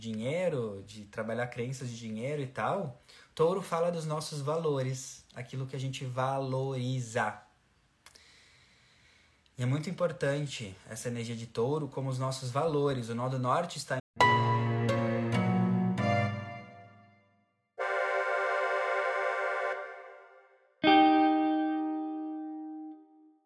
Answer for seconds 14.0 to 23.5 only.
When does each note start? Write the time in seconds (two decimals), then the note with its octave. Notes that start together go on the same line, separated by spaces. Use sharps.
14.20 A#2 C#3 B5
14.89 C5 C#5
15.32 B2 F#3
15.98 G#2 B2 D5 F5
17.79 G4 A#4 C5 D5 F5 F#5
20.84 D#4 G4